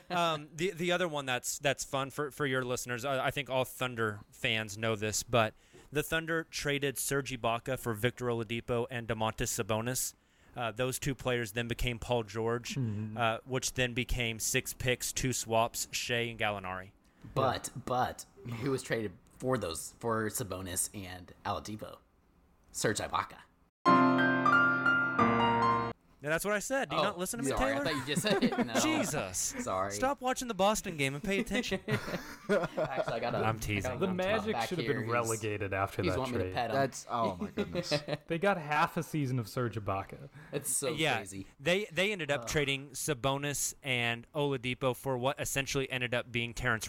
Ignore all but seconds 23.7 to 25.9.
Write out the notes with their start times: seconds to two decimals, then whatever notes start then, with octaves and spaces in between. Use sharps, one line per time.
23.86 C3 F3 D4 F4 C6
24.18 G6
24.46 D6
24.52 F6
24.86 F6
25.18 C2 A#2 A#3 F4 D6
25.40 A#5
25.62 C6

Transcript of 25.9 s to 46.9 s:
Yeah, that's what I said. Do you Oh, not listen to me, sorry, I thought you just said it. No. Jesus. Sorry. Stop watching the Boston game and pay attention. Actually, I got I'm teasing. The Magic should have been relegated after he's that want me to trade. pet him. That's oh my goodness. They got half a season of Serge Ibaka. It's so yeah, crazy. they they ended up trading Sabonis and Oladipo for what essentially ended up being Terrence